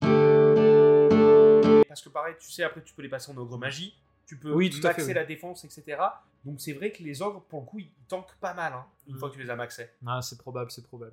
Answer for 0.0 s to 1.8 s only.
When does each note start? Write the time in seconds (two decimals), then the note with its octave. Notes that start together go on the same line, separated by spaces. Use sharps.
0.02 D3 A3 D4 G4
0.56 D3 A3 D4 G4
1.10 D3 A3 D4 G4
1.63 D3 A3 D4 G4